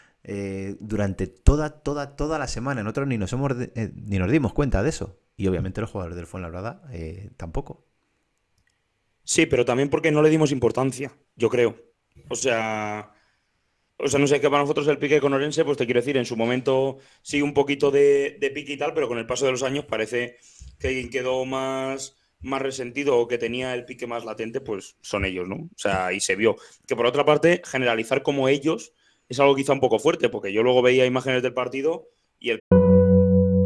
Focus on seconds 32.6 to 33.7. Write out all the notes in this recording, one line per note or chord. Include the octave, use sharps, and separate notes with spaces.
F#2 F#3 B4